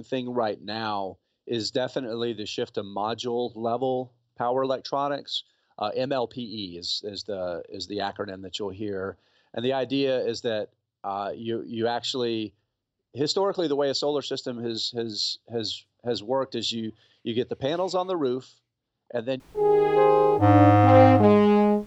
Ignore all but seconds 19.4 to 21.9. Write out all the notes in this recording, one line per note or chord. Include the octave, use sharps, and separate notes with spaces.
D#3 G4 G#4
C5
G#2 D4
C4
G#3